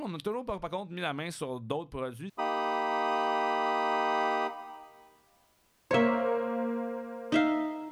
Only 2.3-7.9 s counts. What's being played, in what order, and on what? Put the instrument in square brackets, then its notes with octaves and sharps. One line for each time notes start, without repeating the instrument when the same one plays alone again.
[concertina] A#3 D#4 G4 B5 D#6
[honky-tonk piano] A#3 C5 [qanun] C#5 E5
[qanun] D#4 E5 F5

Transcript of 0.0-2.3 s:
On a toujours, par, par contre, mis la main sur d'autres produits.